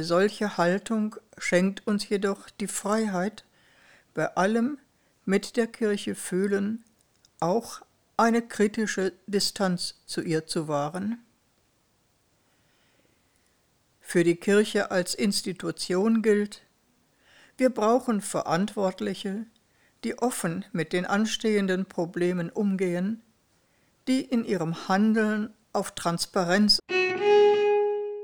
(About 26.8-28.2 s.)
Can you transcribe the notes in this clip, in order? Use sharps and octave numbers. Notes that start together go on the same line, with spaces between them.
F#4
G#4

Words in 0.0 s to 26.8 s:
solche Haltung schenkt uns jedoch die Freiheit, bei allem mit der Kirche fühlen, auch eine kritische Distanz zu ihr zu wahren. Für die Kirche als Institution gilt, wir brauchen Verantwortliche, die offen mit den anstehenden Problemen umgehen, die in ihrem Handeln auf Transparenz